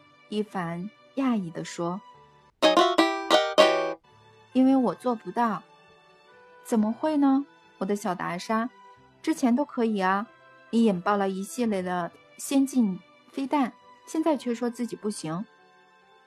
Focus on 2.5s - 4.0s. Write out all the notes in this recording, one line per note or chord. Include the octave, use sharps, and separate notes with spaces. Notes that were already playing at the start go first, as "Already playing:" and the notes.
F#3 D#4 D#5 G#5
F4 F#4 E5
E4 G4
G4 A#4 D#5 F#5
E3 F#4 G4 C#5 D#5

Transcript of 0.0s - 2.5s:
伊凡讶异地说